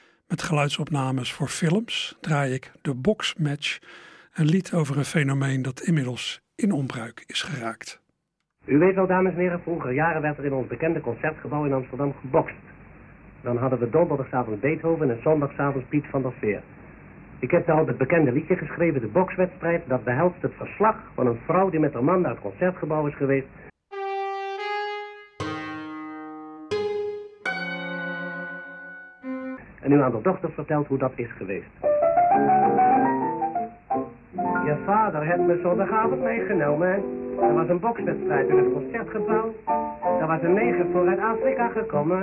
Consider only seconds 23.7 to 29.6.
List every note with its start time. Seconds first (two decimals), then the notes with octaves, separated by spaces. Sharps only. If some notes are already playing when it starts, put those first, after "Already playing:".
23.93 G4
24.57 G#4
25.40 D#3
26.71 G#4
27.45 F3 C#4 F#5
29.23 C4